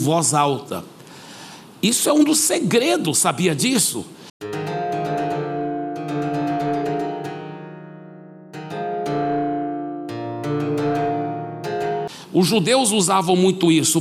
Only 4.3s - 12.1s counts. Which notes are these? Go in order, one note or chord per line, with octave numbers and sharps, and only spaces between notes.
G#2
D#3 F#3
F3 G#3
D#3
D3 F3
D#3 F#3
D3 F3
D#3
D3 F3
D#3
D3 F3
D#3 F#3
D3 F3
F3 G#3
D#3 F#3
D#3 F#3
D#3 F#3
D#3 F#3
F3 G#3
D3 F3
A#2
D3
D#3
D3 F3
D#3 F#3
F3 G#3
D#3 F#3